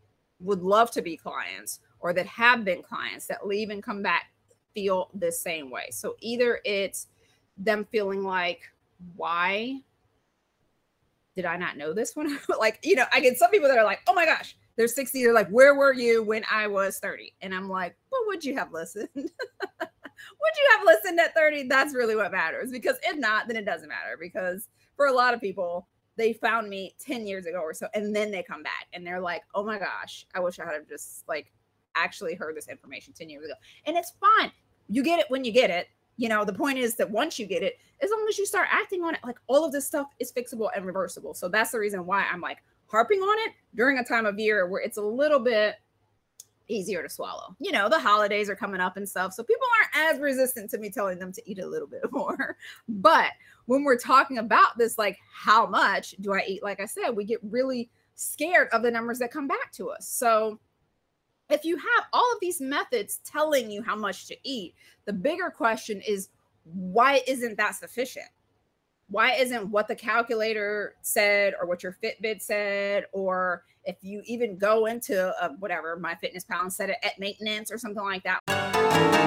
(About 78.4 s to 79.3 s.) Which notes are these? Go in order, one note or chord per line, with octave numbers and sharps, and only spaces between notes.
G3 C#5 F#5
B3 F4 A4 B4
E3 A3 D4 E4 A#4
G#3 D#4 F4 A#4 C#5 A5